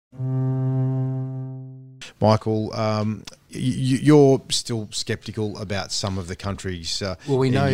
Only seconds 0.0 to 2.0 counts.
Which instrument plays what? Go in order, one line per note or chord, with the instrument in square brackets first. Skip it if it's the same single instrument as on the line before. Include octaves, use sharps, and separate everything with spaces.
[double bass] C3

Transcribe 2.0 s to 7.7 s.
Michael, um, you're still sceptical about some of the countries uh, well, we know, in